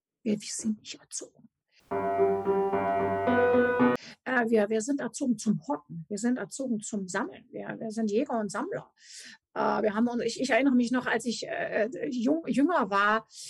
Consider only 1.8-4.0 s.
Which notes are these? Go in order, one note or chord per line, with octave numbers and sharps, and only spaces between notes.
G2
G3
G3
G2
G2
B3
B3
B2